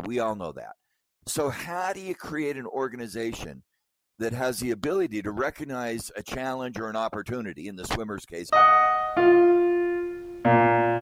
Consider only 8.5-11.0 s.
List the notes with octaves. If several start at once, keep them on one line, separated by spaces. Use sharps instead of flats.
D#5 F#5
F4
A#2